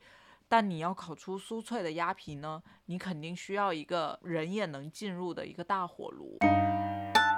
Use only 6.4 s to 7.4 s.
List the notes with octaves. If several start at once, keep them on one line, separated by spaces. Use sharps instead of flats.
G2 D#4 F5 C#7
A5 E6 F#6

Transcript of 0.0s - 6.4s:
但你要烤出酥脆的鸭皮呢，你肯定需要一个人也能进入的一个大火炉。